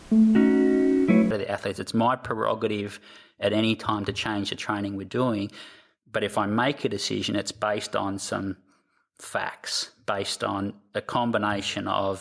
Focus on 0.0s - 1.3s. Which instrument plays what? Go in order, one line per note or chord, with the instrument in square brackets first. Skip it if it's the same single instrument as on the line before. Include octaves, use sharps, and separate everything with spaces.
[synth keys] A3
[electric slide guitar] C#4 D#4 F#4
[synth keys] F#3 A3 [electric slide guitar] E4 B4 C#5